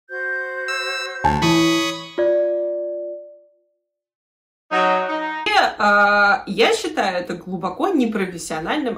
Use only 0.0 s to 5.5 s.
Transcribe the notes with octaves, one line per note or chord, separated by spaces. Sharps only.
F#4 C5 G6
E6
D2 G#5 A5
E3 C#5 B5 C#6 D#6
F4 D5
F#3 D#4 F#4
D#4